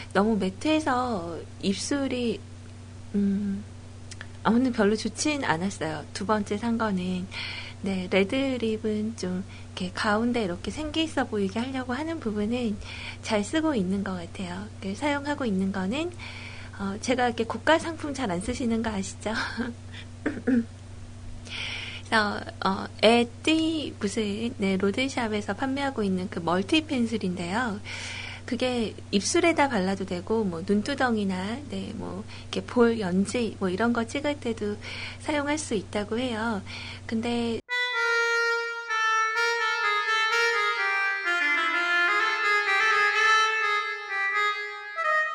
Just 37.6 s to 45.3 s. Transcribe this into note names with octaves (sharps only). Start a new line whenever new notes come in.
B4
A#4
A4
A#4
A4
G#4
A4
A#4
G#4
G4
F4
D4
E4
F4
G#4
A4
G#4
G4
A4
G#4
A4
G#4
G4
G#4
E5
D#5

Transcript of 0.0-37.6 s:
너무 매트해서 입술이 음, 아무튼 별로 좋진 않았어요. 두 번째 산 거는. 네, 레드립은 좀 이렇게 가운데 이렇게 생기 있어 보이게 하려고 하는 부분은 잘 쓰고 있는 것 같아요. 사용하고 있는 거는 어, 제가 이렇게 고가 상품 잘안 쓰시는 거 아시죠? 그래서 어, 에띠 무슨 네, 로드샵에서 판매하고 있는 그 멀티 펜슬인데요. 그게 입술에다 발라도 되고 뭐 눈두덩이나 네뭐 이렇게 볼 연지 뭐 이런 거 찍을 때도 사용할 수 있다고 해요. 근데